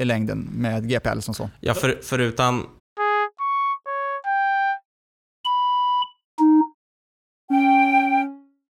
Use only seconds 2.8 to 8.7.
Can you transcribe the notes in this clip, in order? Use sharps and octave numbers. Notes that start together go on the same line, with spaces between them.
G#4
C#6
C#5
G5
B5
D#4
C#4 G5